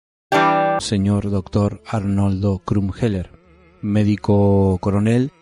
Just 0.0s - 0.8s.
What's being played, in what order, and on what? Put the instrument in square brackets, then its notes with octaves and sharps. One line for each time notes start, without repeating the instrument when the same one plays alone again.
[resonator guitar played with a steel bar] E3 G3 D4 G4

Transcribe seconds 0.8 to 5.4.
señor doctor Arnoldo Krumheller, médico coronel